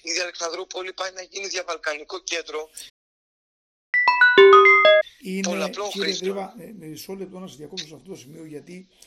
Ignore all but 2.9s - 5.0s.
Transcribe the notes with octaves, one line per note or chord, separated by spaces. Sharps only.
B6
B5
F#6
G4
D#6
C7
D#5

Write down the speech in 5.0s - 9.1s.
είναι, πολλαπλών κύριε χρήστων. με μισό λεπτό να σας διακόψω σε αυτό το σημείο, γιατί